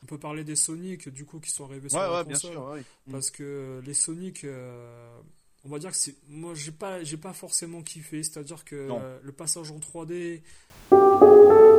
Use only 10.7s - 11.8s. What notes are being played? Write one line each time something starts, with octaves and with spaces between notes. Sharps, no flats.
G4
G#4
A4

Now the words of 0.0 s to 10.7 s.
On peut parler des Sonic, du coup, qui sont arrivés sur ouais, la ouais, Bien sûr, ouais. Parce que les Sonic, on va dire que c'est, moi, j'ai pas, j'ai pas forcément kiffé. C'est-à-dire que le passage en 3D.